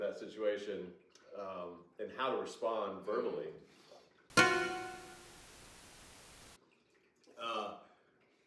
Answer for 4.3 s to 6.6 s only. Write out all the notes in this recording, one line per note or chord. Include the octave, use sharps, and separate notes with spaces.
F4 F#4